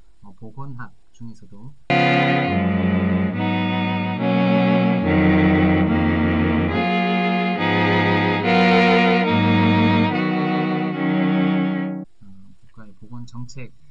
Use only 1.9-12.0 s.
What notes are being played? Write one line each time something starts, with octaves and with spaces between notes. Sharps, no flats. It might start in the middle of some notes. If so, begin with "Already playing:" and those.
Already playing: C#3 F3 B3 F4
F#2 F3 G#3
G#2 F#3 B3 D#4
B2 F#3 A#3 C#4
F2 D#3 F#3
F2 D#3 A#3
F#3 A#3 F4 G#4
G#2 F3 B3 D#4 G#4
F#3 B3 F4 A#4
G#2 F#3 A#3 D#4
D#3 F#3 B3 F#4
D#3 F#3 C#4